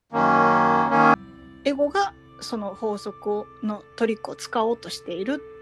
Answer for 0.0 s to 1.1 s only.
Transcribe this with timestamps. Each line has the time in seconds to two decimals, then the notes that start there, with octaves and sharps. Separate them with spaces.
0.12 F#2 D#3 A#3 C#4
0.90 D#3 A#3 C#4